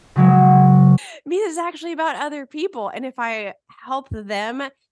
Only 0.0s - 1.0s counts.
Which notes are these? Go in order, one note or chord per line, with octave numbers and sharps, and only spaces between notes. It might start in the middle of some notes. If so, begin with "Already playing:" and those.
C#3 F#3 G#3